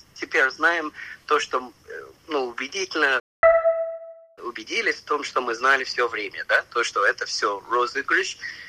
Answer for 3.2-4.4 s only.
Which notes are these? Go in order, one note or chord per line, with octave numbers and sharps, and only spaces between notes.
E5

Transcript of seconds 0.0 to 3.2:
теперь знаем то, что э, ну, убедительно